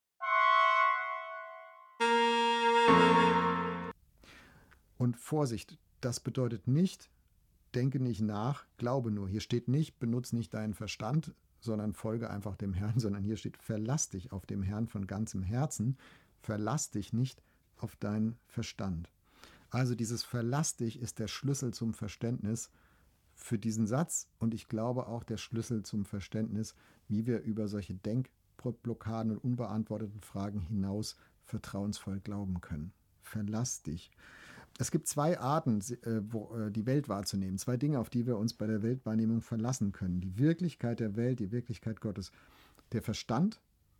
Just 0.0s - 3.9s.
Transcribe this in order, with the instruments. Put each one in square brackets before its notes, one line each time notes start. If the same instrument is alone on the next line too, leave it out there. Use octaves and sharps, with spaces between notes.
[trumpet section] E5 F#5 C6 C#6
[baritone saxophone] A#3
[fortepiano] F2 A3 C#6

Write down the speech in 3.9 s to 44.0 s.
Und Vorsicht, das bedeutet nicht, denke nicht nach, glaube nur. Hier steht nicht, benutze nicht deinen Verstand, sondern folge einfach dem Herrn, sondern hier steht, verlass dich auf dem Herrn von ganzem Herzen, verlass dich nicht auf deinen Verstand. Also dieses Verlass dich ist der Schlüssel zum Verständnis für diesen Satz und ich glaube auch der Schlüssel zum Verständnis, wie wir über solche Denkblockaden und unbeantworteten Fragen hinaus vertrauensvoll glauben können. Verlass dich. Es gibt zwei Arten, äh, äh, die Welt wahrzunehmen, zwei Dinge, auf die wir uns bei der Weltwahrnehmung verlassen können. Die Wirklichkeit der Welt, die Wirklichkeit Gottes, der Verstand